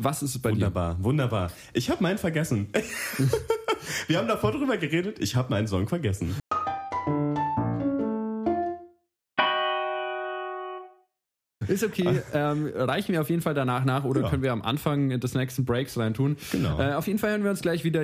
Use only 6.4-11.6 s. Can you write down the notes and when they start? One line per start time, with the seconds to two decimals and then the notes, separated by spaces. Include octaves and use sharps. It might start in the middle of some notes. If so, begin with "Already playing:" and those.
6.51 D#6
6.67 G5
6.92 B5
7.07 D3
7.36 A5
7.57 A#1
7.80 C#4
7.99 A3
8.46 F4
9.39 F#4 D#5 G5 B5